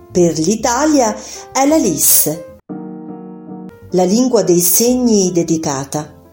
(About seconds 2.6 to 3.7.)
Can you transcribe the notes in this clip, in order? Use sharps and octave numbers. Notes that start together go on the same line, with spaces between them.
D#3 F#3 A#3
D#3 F#3 A#3
D#3 F#3 A#3